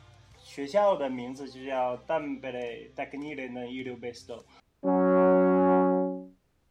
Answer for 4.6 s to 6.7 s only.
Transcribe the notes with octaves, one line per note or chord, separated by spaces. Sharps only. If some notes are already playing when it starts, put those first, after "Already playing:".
F#3 C#4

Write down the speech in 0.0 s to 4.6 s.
学校的名字就叫 e e e u b e s t